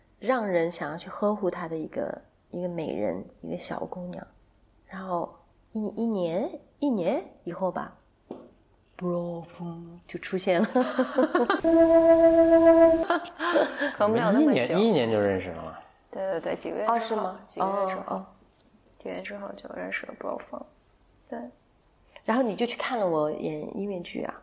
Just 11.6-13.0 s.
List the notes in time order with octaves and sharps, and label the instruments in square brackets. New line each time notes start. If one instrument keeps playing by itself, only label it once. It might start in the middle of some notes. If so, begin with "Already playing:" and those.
[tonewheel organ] E4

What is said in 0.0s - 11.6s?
让人想要去呵护她的一个一个美人，一个小姑娘。然后一一年一年以后吧，bro 风就出现了。